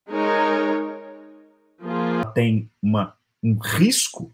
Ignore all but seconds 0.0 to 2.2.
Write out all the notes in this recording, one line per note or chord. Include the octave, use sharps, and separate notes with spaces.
G#3 D#4 A#4 C#5
F3 A#3 F4 G#4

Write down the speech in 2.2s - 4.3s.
tem uma, um risco,